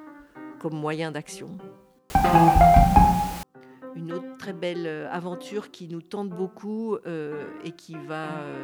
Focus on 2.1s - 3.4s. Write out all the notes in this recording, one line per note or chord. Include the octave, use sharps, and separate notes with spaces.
E3 G5
F3
E3 G#5
G5
E3
F5
F3 G5
F3 G#5